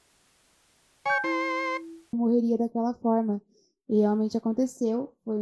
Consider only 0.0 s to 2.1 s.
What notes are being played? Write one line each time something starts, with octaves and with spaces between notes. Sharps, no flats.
C#5 G#5 G6
E4 C5